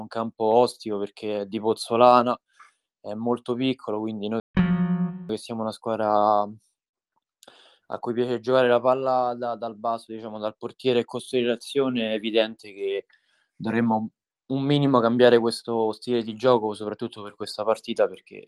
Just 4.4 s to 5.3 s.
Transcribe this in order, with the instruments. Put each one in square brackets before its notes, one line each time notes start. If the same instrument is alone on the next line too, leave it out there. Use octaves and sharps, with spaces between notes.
[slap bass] F3 F#3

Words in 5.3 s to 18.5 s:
che siamo una squadra a cui piace giocare la palla da, dal basso, diciamo dal portiere e costruire l'azione, è evidente che dovremmo un minimo cambiare questo stile di gioco, soprattutto per questa partita, perché